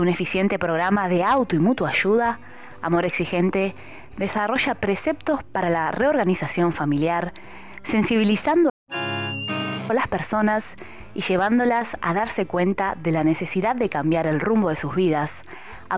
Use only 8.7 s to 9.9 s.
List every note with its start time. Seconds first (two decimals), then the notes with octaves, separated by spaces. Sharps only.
8.92 G#2 C#3 E3 C#4 F4 F7
9.49 C3 G3 A3 D#4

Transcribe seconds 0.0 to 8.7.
un eficiente programa de auto y mutua ayuda, Amor Exigente desarrolla preceptos para la reorganización familiar sensibilizando